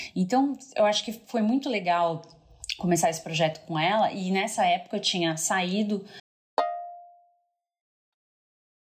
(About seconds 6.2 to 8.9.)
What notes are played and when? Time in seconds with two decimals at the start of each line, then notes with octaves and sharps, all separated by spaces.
6.58 D#5 F5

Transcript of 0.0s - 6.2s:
Então, eu acho que foi muito legal começar esse projeto com ela e nessa época eu tinha saído